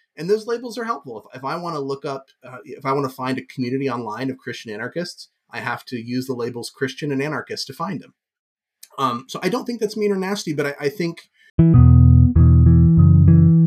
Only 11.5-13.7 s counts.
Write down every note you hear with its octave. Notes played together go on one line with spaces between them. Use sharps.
E3
E2 B2 B3
E2 B2 E3
E3
F#2 C#3
E3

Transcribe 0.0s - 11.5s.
And those labels are helpful. If, if I want to look up, uh, if I want to find a community online of Christian anarchists, I have to use the labels Christian and anarchist to find them. Um, so I don't think that's mean or nasty, but I, I think